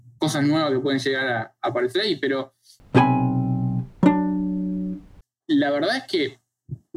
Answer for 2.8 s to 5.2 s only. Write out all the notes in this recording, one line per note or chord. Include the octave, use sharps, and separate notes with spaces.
B1 C3 F4 G4 G#5 B5
F#3 D4